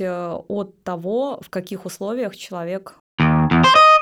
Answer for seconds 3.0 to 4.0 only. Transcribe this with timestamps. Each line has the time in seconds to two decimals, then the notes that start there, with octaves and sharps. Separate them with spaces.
3.20 D#2
3.51 E2
3.64 C5
3.75 D#5